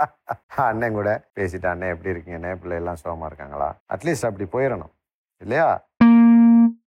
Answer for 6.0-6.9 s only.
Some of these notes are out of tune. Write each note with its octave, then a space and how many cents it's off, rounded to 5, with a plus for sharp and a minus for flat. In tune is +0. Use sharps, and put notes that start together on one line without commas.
A#3 -5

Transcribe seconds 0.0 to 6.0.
அண்ணன் கூட பேசிட்டு அண்ணன் எப்படி இருக்கீங்க? அண்ணன் பிள்ளைலாம் சுகமாக இருக்காங்களா? அட்லீஸ்ட் அப்படி போயிடணும். இல்லையா?